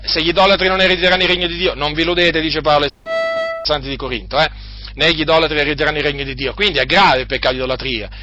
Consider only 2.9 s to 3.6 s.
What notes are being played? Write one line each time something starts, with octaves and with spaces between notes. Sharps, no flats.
E5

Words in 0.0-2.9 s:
Se gli idolatri non erediteranno il regno di Dio, non vi illudete, dice Paolo ai